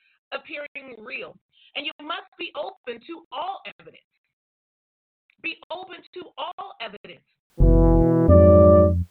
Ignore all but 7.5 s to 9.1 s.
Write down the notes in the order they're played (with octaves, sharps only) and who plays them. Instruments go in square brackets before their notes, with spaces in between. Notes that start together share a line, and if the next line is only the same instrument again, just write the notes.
[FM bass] F#1 [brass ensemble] B2 E3
[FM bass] F2 [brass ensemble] G#2 F#3 D5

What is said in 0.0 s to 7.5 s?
appearing real. And you must be open to all evidence. Be open to all evidence.